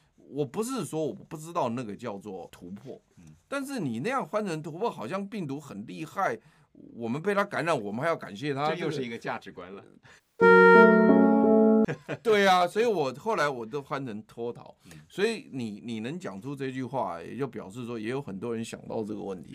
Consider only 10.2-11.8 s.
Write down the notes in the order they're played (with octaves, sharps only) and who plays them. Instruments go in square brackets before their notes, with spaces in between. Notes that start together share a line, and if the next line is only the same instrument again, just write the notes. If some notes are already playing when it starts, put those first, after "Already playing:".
[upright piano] F#3 [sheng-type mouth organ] A#4
[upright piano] A3
C#4
A3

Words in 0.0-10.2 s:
我不是说我不知道那个叫做突破，但是你那样翻成突破，好像病毒很厉害，我们被它感染，我们还要感谢它，这又是一个价值观了。